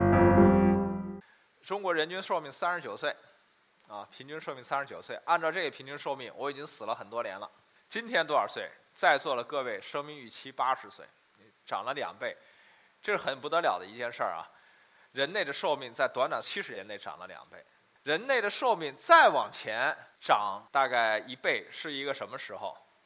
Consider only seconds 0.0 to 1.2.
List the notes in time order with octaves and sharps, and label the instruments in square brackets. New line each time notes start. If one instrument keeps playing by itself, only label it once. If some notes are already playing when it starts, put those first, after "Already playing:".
Already playing: [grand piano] G1
F2
G3